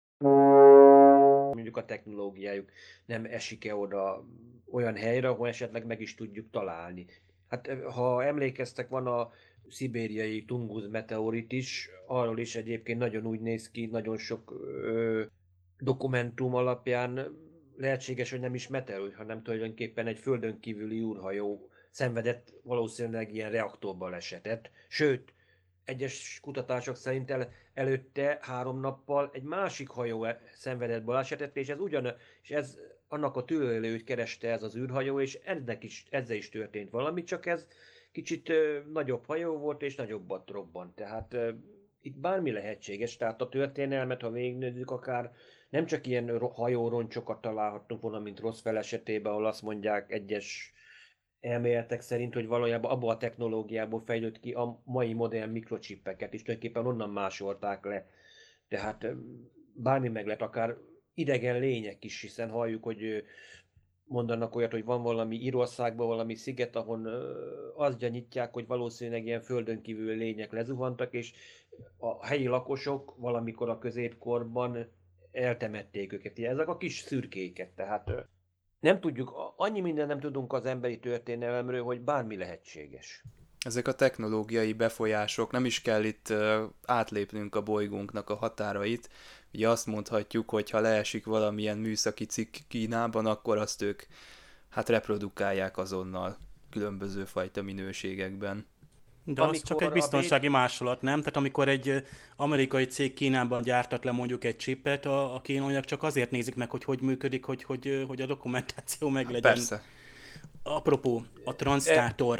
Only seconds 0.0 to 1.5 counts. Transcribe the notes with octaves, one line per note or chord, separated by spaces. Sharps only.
C#3